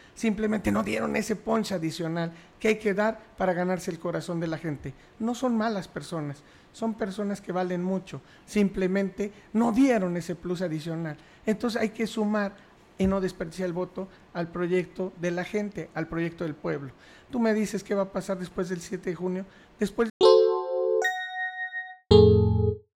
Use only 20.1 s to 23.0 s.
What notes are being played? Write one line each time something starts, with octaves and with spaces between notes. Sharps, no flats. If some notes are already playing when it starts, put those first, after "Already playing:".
F#4 A4 C5
F#5 A#6
F2 A2 G#4 A4